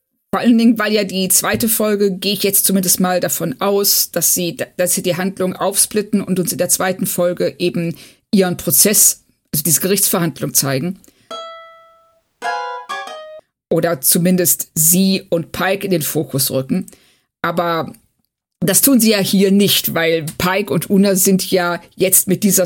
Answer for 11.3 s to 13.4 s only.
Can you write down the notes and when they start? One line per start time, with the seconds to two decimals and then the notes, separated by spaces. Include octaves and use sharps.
11.31 E5
12.42 B4 C5 F5 G#5
12.89 G4 C#5 C#6 D6
13.07 D#5